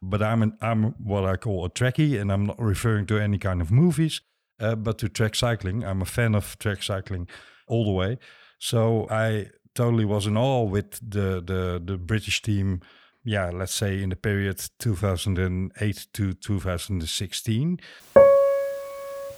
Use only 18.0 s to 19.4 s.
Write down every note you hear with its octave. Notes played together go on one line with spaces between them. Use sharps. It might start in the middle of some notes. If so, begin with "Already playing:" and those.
C#5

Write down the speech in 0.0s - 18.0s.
But I'm an, I'm what I call a trekkie, and I'm not referring to any kind of movies, uh, but to track cycling. I'm a fan of track cycling all the way. So I totally was in awe with the the the British team. Yeah, let's say in the period 2008 to 2016.